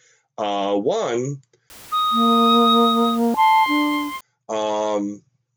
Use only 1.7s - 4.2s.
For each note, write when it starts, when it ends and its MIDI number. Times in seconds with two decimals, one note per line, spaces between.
1.92 3.15 87
2.12 3.34 58
3.36 3.63 81
3.36 4.16 84
3.68 4.07 62